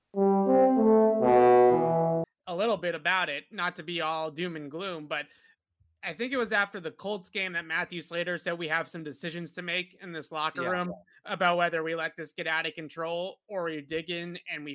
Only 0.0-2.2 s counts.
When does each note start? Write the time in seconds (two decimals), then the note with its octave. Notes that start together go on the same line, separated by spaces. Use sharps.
0.16 G3
0.46 C4
0.77 A3
1.22 B2
1.72 E3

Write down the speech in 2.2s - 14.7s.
a little bit about it, not to be all doom and gloom, but I think it was after the Colts game that Matthew Slater said we have some decisions to make in this locker yeah. room about whether we let this get out of control or we dig in and we